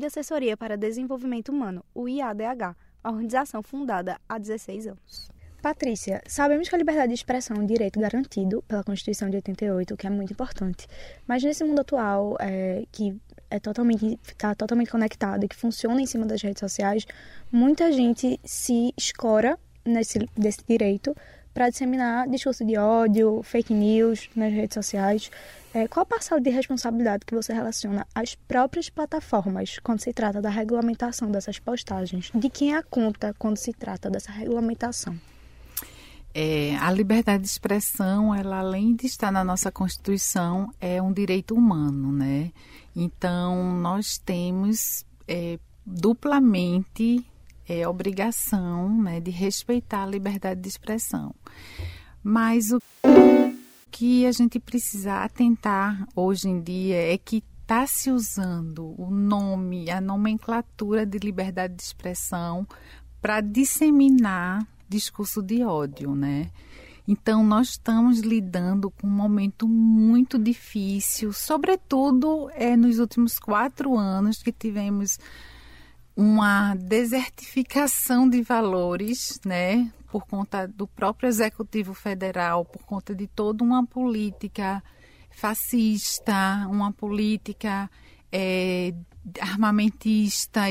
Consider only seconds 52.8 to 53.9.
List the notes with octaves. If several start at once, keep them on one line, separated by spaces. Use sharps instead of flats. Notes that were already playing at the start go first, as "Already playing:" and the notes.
B3 C4 D4 F#4